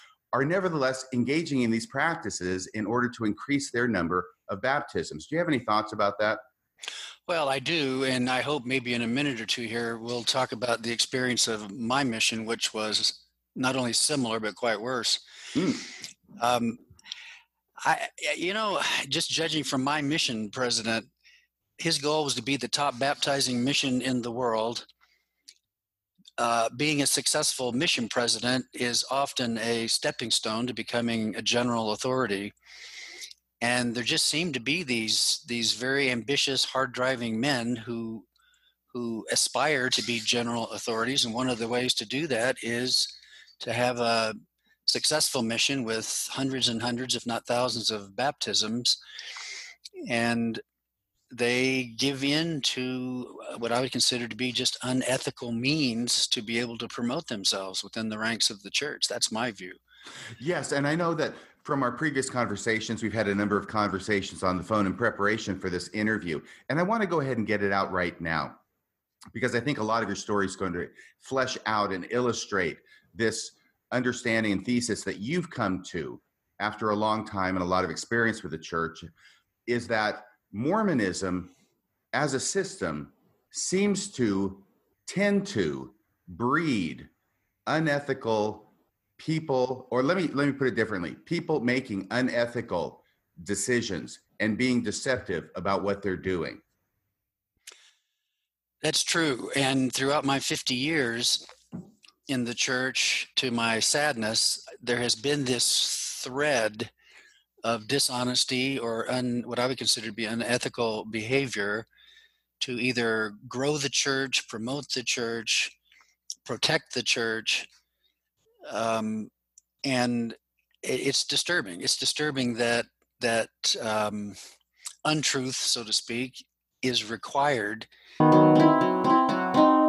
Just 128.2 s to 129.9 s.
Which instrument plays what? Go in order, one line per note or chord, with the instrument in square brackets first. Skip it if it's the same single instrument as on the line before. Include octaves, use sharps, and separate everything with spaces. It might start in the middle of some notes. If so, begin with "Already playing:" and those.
Already playing: [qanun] D#3 B3 F#4
F#3
C4 E4
F#3
C4
E4
F#3 F#4
C4 D#4